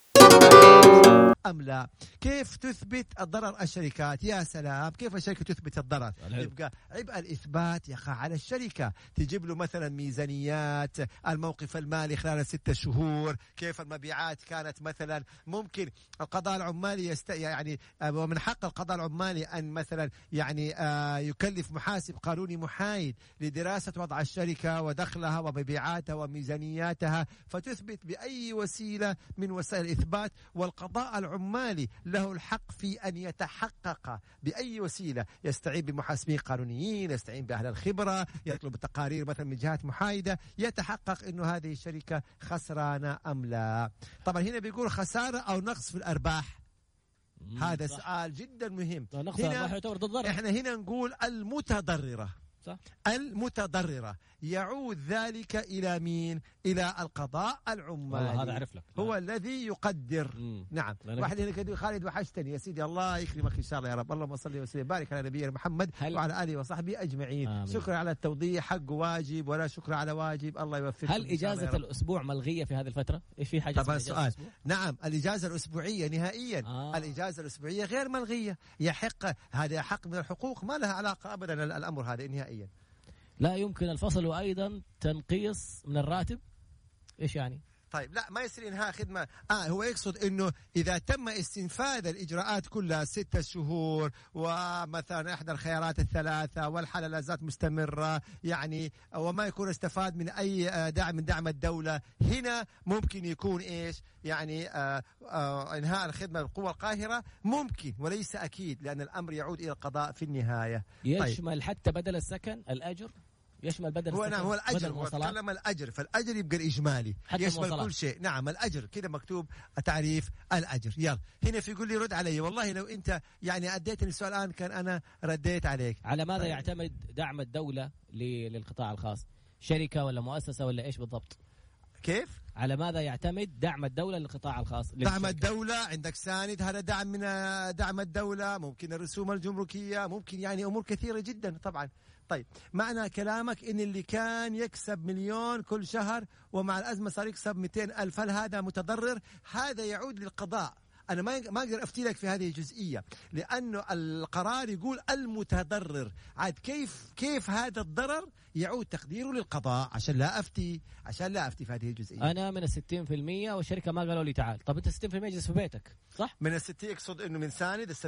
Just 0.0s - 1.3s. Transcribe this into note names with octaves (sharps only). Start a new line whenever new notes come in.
C#5
F#2 G4 B4
F#4 A#4
C#3 F#4 A#4
G4 B4
G3
F#2
A#2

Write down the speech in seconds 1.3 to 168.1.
أم لا. كيف تثبت الضرر الشركات؟ يا سلام كيف الشركة تثبت الضرر. يبقى عبء الإثبات يقع على الشركة. تجيب له مثلا ميزانيات الموقف المالي خلال الستة شهور كيف المبيعات كانت مثلا. ممكن القضاء العمالي يست... يعني ومن حق القضاء العمالي أن مثلا يعني آه، يكلف محاسب قانوني محايد. لدراسة وضع الشركة ودخلها ومبيعاتها وميزانياتها فتثبت بأي وسيلة من وسائل الإثبات والقضاء العمالي له الحق في أن يتحقق بأي وسيلة. يستعين بمحاسبين قانونيين يستعين بأهل الخبرة يطلب تقارير مثلا من جهات محايدة يتحقق أنه هذه الشركة خسرانة أم لا. طبعا هنا بيقول خسارة أو نقص في الأرباح. هذا صح. سؤال جدا مهم. ضرر. إحنا هنا نقول المتضررة. صح؟ المتضررة. يعود ذلك إلى مين؟ إلى القضاء العمالي والله هذا أعرف لك. هو نعم. الذي يقدر. مم. نعم. واحد هنا كده خالد وحشتني. يا سيدي الله يكرمك إن شاء الله يا رب. اللهم صل وسلم. وبارك على نبينا محمد هل- وعلى آله وصحبه أجمعين. آمين. شكرا على التوضيح. حق واجب ولا شكر على واجب. الله يوفقك هل إجازة الأسبوع ملغية في هذه الفترة؟ إيش في حاجة طبعا الأسبوع؟ نعم. الإجازة الأسبوعية نهائيا. آه. الإجازة الأسبوعية غير ملغية. يحق هذا حق من الحقوق. ما لها علاقة أبدا ال- الأمر هذا. نهائيا. لا يمكن الفصل وأيضا تنقيص من الراتب إيش يعني؟ طيب لا ما يصير إنهاء خدمة. آه هو يقصد إنه إذا تم استنفاذ الإجراءات كلها ستة شهور ومثلا إحدى الخيارات الثلاثة والحالة لا زالت مستمرة يعني وما يكون استفاد من أي آه، دعم من دعم الدولة هنا ممكن يكون إيش؟ يعني آه آه إنهاء الخدمة بالقوه القاهرة ممكن وليس أكيد لأن الأمر يعود إلى القضاء في النهاية. طيب. يشمل حتى بدل السكن الأجر؟ يشمل بدل هو نعم هو الأجر هو تكلم الأجر فالأجر يبقى الإجمالي حتى يشمل المواصلات. كل شيء نعم الأجر كذا مكتوب تعريف الأجر يلا هنا في يقول لي رد علي والله لو أنت يعني أديتني السؤال الآن كان أنا رديت عليك على ماذا طيب. يعتمد دعم الدولة ل- للقطاع الخاص؟ شركة ولا مؤسسة ولا إيش بالضبط؟ كيف على ماذا يعتمد دعم الدولة للقطاع الخاص؟ دعم للشركة؟ الدولة عندك ساند هذا دعم من دعم الدولة ممكن الرسوم الجمركية ممكن يعني أمور كثيرة جدا طبعا طيب معنى كلامك إن اللي كان يكسب مليون كل شهر ومع الأزمة صار يكسب 200 ألف هل هذا متضرر هذا يعود للقضاء أنا ما ما أقدر أفتي لك في هذه الجزئية لأنه القرار يقول المتضرر عاد كيف كيف هذا الضرر يعود تقديره للقضاء عشان لا أفتي عشان لا أفتي في هذه الجزئية أنا من في المية والشركة ما قالوا لي تعال طب أنت 60% اجلس في بيتك صح؟ من الستين يقصد إنه من ساند